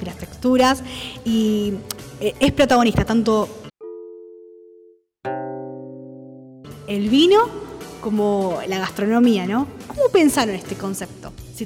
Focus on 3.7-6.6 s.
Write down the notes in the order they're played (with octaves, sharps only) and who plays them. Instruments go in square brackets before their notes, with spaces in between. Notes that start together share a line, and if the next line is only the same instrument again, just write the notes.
[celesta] F4 A4
[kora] C3 [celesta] D#4 C#5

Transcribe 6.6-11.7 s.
el vino como la gastronomía, ¿no? ¿Cómo pensaron este concepto? Si